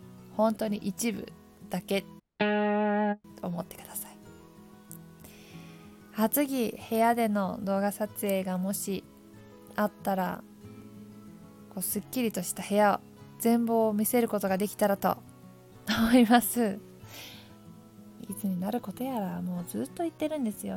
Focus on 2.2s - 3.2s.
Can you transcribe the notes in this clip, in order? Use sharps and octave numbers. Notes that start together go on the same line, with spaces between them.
G#3